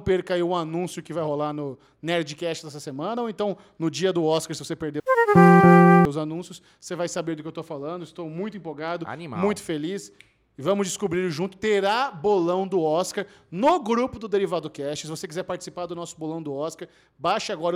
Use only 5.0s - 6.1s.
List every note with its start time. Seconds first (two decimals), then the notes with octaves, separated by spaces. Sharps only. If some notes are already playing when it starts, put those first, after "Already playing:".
5.07 C5
5.16 A#4
5.27 G#4
5.35 F3 G4
5.63 F3